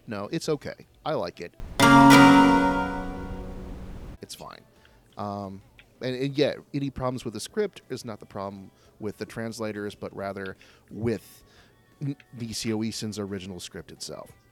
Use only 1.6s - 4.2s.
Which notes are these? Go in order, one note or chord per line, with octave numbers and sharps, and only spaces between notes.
C#3 A#3
F#3 B3 A#4 B4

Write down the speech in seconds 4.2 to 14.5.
It's fine. Um, and, and yeah, any problems with the script is not the problem with the translators, but rather with N- Nisio Isin's original script itself.